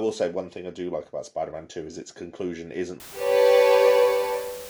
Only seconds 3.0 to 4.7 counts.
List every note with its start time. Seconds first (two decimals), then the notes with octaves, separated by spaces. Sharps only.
3.18 G4 B4 C#5 D5 A5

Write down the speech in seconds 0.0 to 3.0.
will say one thing I do like about Spider Man 2 is its conclusion isn't